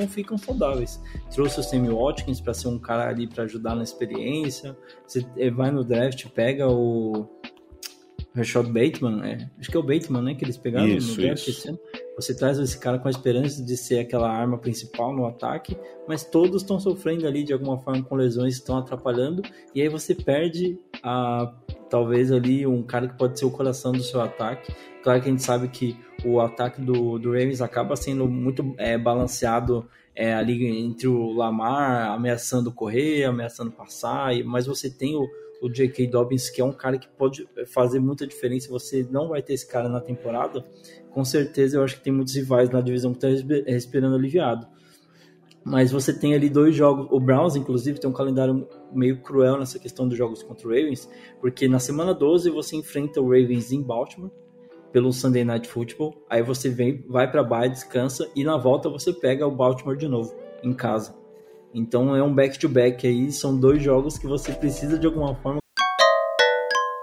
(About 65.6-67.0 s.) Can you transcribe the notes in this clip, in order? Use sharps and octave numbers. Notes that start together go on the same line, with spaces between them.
F#5 C#6 G6
C#5 D#5 E5 C6 D#6 A#6
B4 D5 A5 F#6 A#6 B6
C6 G#6